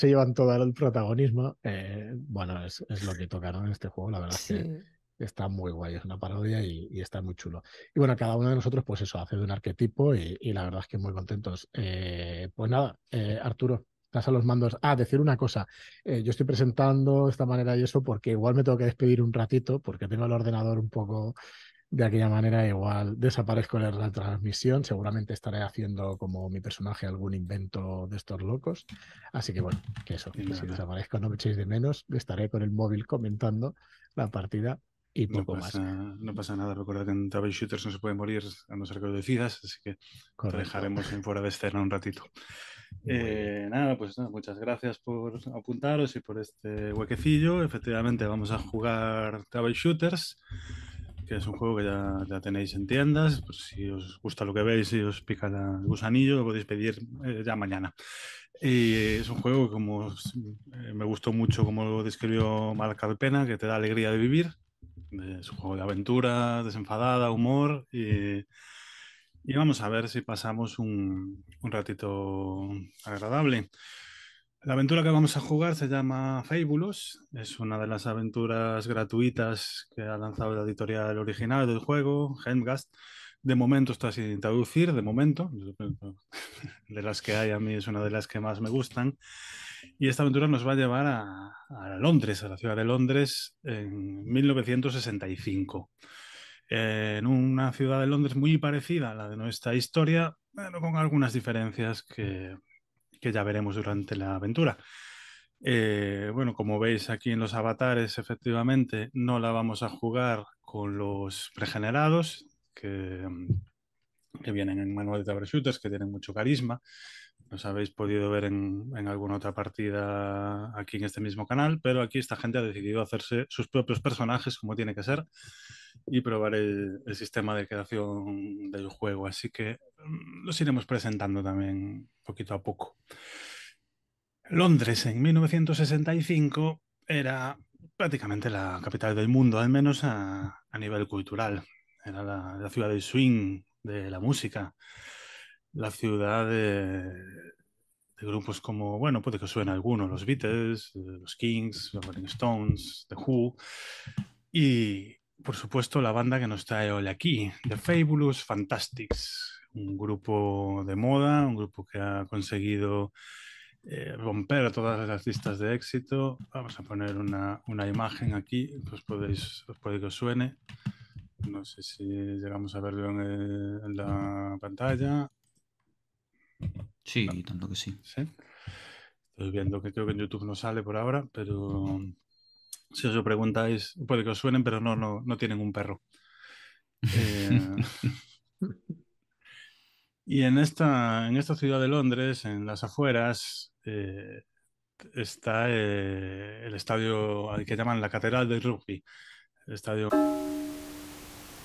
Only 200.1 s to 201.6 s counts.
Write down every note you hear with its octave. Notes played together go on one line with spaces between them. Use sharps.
D4 F#4 D#5 C6 E6